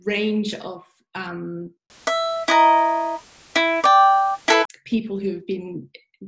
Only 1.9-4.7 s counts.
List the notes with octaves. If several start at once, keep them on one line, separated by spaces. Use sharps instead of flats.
E5
E4 D#5 A#5
E4
D5 G5
E4 A4 B4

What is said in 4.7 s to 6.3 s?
people who have been